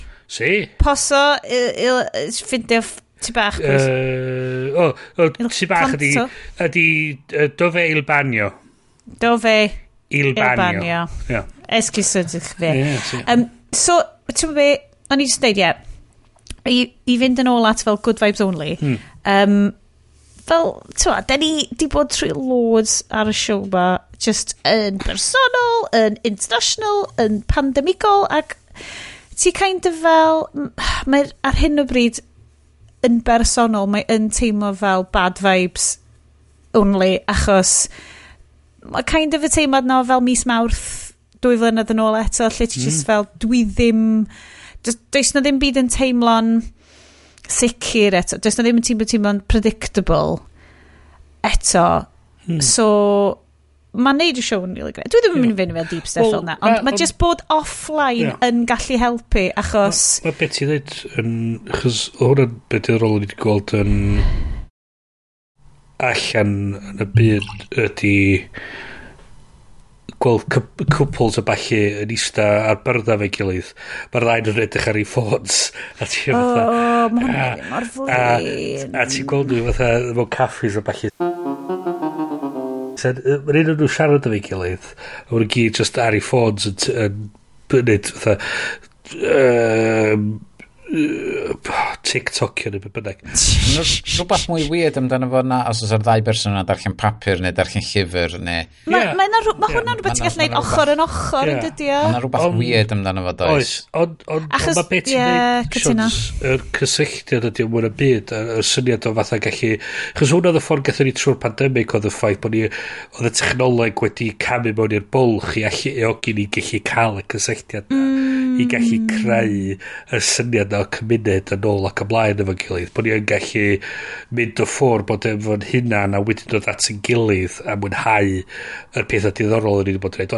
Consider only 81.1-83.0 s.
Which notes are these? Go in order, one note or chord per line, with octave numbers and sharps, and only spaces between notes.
F3
C#3
F#3
F3
D#3
D#3
D3
C#3
C3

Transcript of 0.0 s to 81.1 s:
Si. Poso, ffindio ti bach, please. Uh, o, oh, oh, ti bach ydi, ydi uh, dofe il banio. Dofe il banio. Il esgus ydych Esgusodwch fi. Yeah, um, so, ti'n be, o'n i just dweud, ie, yeah, i, i fynd yn ôl at fel good vibes only, hmm. um, fel, ti'n da ni di bod trwy loads ar y siow ma, just yn personol, yn international, yn pandemigol, ac ti kind of fel, mae ar hyn o bryd yn bersonol, mae yn teimlo fel bad vibes only, achos mae kind of y teimlad na fel mis mawrth dwy flynedd yn ôl eto, lle ti mm. just fel, dwi ddim does na ddim byd yn teimlo'n sicr eto. Does na ddim yn teimlo teimlo'n predictable eto. Hmm. So, mae'n neud y siow yn really great. Dwi ddim yn mynd i fynd i fel deep stuff well, fel na, ond mae just bod offline yeah. yn gallu helpu, achos... Mae ma beth i ddweud, yn, achos hwnna'n beth i'r rôl wedi gweld yn allan yn y byd ydy gweld cwpls a balli yn eista ar byrddau fe gilydd. Mae'r ddain yn edrych ar ei ffôns. A ti oh, fatha... O, oh, a, a, a ti'n gweld nhw fatha mewn caffis a balli.